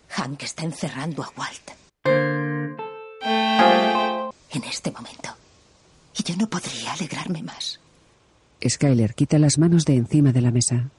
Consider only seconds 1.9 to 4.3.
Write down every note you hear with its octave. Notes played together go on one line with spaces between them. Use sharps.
D3 A#3 C5
A4
A3 G5
F3 G3 A#3 C#4 G#4
C5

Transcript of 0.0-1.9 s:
Hank está encerrando a Walt